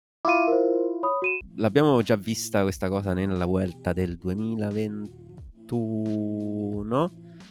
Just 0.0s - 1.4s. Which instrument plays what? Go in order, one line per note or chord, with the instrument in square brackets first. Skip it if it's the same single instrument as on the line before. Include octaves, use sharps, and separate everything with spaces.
[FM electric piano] E4 F4 [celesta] D6 D#7
[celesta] A#4 C5
C#5 B5 D#6
F#4 D#7 E7